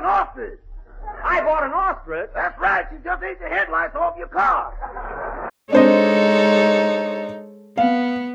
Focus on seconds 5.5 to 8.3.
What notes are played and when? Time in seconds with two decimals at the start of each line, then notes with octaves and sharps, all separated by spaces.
5.73 G#3 D4 D#4 A4 C5 C#5 D#5
7.77 B3 F5